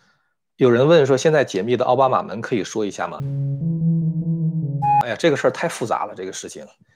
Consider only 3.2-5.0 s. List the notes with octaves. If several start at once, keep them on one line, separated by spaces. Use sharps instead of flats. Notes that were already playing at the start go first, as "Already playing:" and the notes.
Already playing: C#3
E3
E3
D#3
E3
D#3
C#3
C#3 G#5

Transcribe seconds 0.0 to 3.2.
有人问说，现在解密的奥巴马门可以说一下吗？